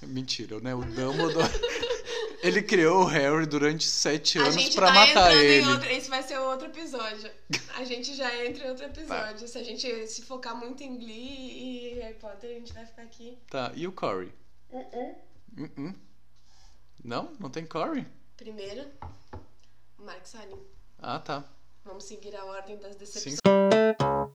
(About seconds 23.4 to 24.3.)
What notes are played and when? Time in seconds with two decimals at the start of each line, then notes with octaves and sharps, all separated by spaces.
23.46 G3
23.71 A3
24.00 C#2